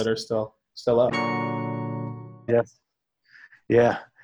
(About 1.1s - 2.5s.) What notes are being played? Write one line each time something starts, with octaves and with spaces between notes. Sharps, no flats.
A#2 D3 F#3 A#5 C#6 C#7